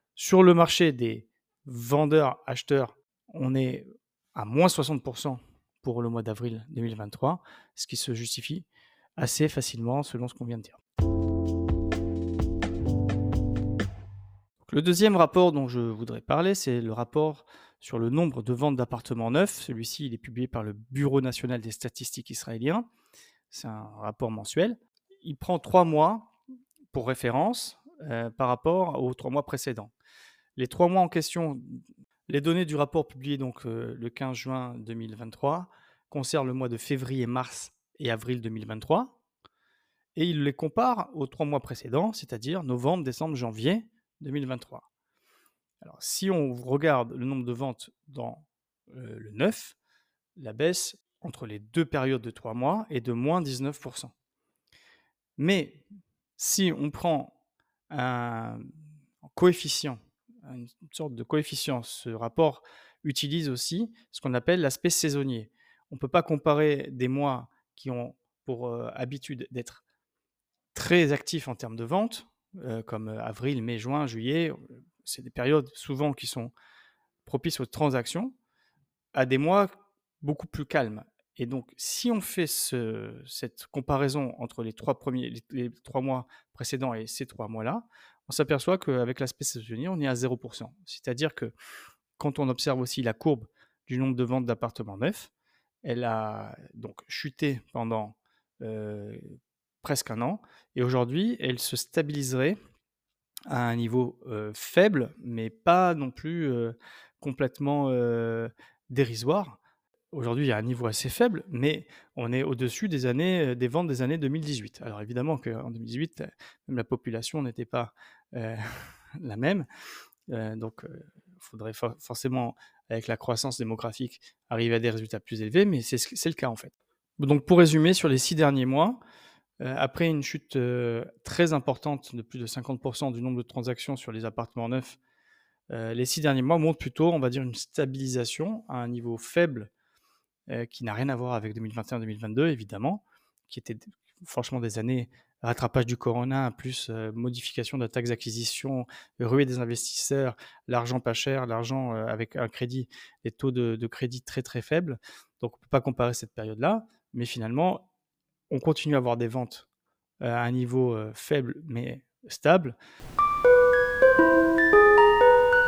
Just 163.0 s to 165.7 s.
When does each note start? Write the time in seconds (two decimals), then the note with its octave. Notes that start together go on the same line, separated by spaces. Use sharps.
163.19 D6
163.45 B4
163.73 G#6
164.02 C5
164.19 E4
164.58 A6
164.73 G#4
164.98 A#5
165.21 B4
165.53 F#6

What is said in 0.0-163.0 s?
sur le marché des vendeurs-acheteurs, on est à moins 60% pour le mois d'avril 2023, ce qui se justifie assez facilement selon ce qu'on vient de dire. Le deuxième rapport dont je voudrais parler, c'est le rapport sur le nombre de ventes d'appartements neufs. Celui-ci, il est publié par le Bureau national des statistiques israélien. C'est un rapport mensuel. Il prend trois mois pour référence euh, par rapport aux trois mois précédents. Les trois mois en question, les données du rapport publié donc euh, le 15 juin 2023 concernent le mois de février, mars et avril 2023. Et il les compare aux trois mois précédents, c'est-à-dire novembre, décembre, janvier 2023. Alors, si on regarde le nombre de ventes dans euh, le neuf, la baisse entre les deux périodes de trois mois est de moins 19%. Mais si on prend un coefficient, une sorte de coefficient, ce rapport utilise aussi ce qu'on appelle l'aspect saisonnier. On ne peut pas comparer des mois qui ont pour euh, habitude d'être très actifs en termes de ventes euh, comme avril, mai, juin, juillet, c'est des périodes souvent qui sont propices aux transactions, à des mois beaucoup plus calmes. Et donc, si on fait cette comparaison entre les trois, premiers, les, trois mois précédents et ces trois mois-là, on s'aperçoit qu'avec l'aspect saisonnier, on est à 0%. C'est-à-dire que quand on observe aussi la courbe du nombre de ventes d'appartements neufs, elle a donc chuté pendant euh, presque un an. Et aujourd'hui, elle se stabiliserait à un niveau faible, mais pas non plus complètement dérisoire. Aujourd'hui, il y a un niveau assez faible, mais on est au-dessus des années, des ventes des années 2018. Alors évidemment qu'en 2018, même la population n'était pas la même. donc, il faudrait forcément, avec la croissance démographique, arriver à des résultats plus élevés, mais c'est le cas en fait. Donc, pour résumer, sur les six derniers mois, euh, après une chute euh, très importante de plus de 50% du nombre de transactions sur les appartements neufs, euh, les six derniers mois montrent plutôt, on va dire, une stabilisation à un niveau faible qui n'a rien à voir avec 2021-2022, évidemment, qui étaient franchement des années rattrapage du corona, plus modification de la taxe d'acquisition, ruée des investisseurs, l'argent pas cher, l'argent avec un crédit, des taux de, de, crédit très très faibles. Donc on ne peut pas comparer cette période-là, mais finalement, on continue à avoir des ventes euh, à un niveau euh, faible mais stable